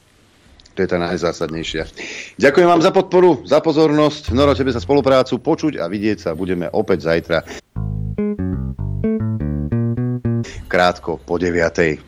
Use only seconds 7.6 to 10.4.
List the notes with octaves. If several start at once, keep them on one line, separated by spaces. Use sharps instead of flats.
G#1
G#3
F#2
C2
G1
A3
A2
D2
A#2
B2
A#2